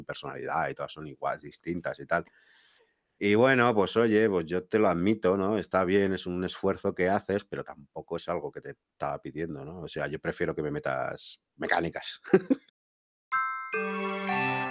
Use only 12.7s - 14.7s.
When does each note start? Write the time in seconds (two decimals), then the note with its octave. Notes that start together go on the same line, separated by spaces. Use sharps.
13.32 C6 E6 G6 C7
13.73 G3 A4 C#6 D6 G6 C7 D#7
14.29 C3 F#5 G5 A5 A6 B6 E7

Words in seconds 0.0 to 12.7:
personalidad y todas son iguales, distintas y tal. Y bueno, pues oye, pues yo te lo admito, ¿no? Está bien, es un esfuerzo que haces, pero tampoco es algo que te estaba pidiendo, ¿no? O sea, yo prefiero que me metas mecánicas.